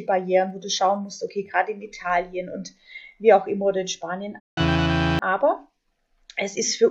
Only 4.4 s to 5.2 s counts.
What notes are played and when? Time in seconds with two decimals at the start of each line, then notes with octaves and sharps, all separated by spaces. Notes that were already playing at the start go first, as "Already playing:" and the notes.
4.57 E2 C#3 E3 F#5
4.68 G5
4.78 F#5
4.89 G5